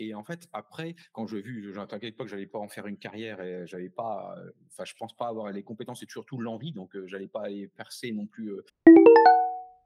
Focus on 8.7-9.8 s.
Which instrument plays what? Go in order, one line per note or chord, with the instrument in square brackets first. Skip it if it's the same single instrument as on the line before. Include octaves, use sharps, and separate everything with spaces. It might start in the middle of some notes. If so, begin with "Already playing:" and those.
[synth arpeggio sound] E4
G4
A#4
A5
F#5